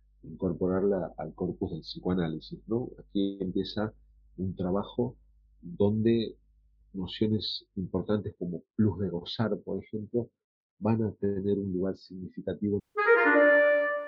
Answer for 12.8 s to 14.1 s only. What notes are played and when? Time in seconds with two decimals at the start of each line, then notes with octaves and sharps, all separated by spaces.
12.97 G#4
13.06 A#4
13.16 F4
13.25 D4
13.34 D5